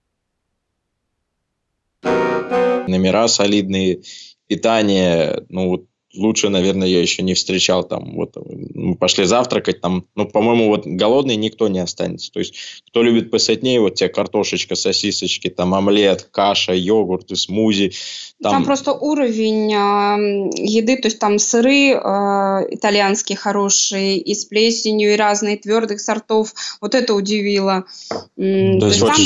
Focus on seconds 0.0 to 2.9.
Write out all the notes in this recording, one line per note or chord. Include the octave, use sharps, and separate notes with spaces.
F#2 C3 D#3 B3 G4 A#4
F#3 B3 C4